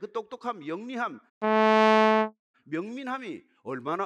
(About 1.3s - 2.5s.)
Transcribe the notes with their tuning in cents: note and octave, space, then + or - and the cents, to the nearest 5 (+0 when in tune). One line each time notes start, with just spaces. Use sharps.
A3 -20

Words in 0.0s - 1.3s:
그 똑똑함, 영리함,